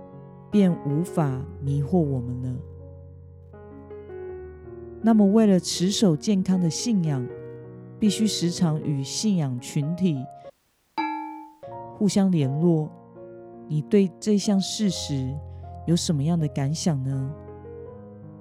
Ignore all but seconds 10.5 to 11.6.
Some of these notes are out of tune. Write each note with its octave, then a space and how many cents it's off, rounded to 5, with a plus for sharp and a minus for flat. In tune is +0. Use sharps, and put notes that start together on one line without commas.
D#4 +0 A5 +0